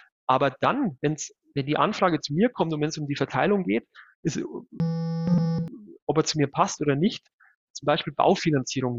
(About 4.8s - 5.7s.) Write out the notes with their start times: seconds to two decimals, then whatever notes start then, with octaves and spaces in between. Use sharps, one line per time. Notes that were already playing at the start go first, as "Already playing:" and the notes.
Already playing: E3
5.27 F3
5.37 E3